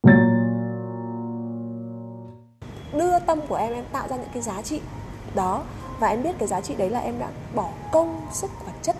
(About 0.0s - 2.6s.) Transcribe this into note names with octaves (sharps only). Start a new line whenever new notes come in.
A#2 F#3 A6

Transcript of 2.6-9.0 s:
đưa tâm của em em tạo ra những cái giá trị đó và em biết cái giá trị đấy là em đã bỏ công sức và chất